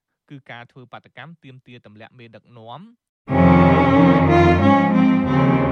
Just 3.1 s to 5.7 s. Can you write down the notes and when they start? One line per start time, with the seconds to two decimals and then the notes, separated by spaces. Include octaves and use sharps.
3.29 F2 C3 D#3 C#4
3.95 F2 D#3
4.28 F4
4.60 G#2 F3 C#4
4.92 C4
5.25 D#2 C#3 F3 C4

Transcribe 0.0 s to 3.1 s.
គឺការធ្វើបាតកម្មទាមទារទម្លាក់មេដឹកនាំ